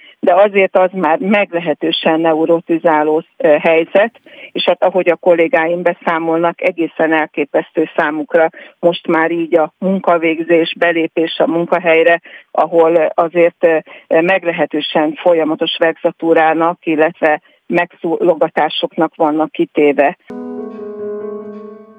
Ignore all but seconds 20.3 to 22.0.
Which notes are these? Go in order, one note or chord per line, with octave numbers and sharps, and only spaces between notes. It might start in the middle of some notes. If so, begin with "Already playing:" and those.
Already playing: G#3 B3
A3
G#3
G#3
A3
A3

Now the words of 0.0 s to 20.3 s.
de azért az már meglehetősen neurotizáló helyzet, és hát ahogy a kollégáim beszámolnak, egészen elképesztő számukra most már így a munkavégzés, belépés a munkahelyre, ahol azért meglehetősen folyamatos vegzatúrának, illetve megszólogatásoknak vannak kitéve.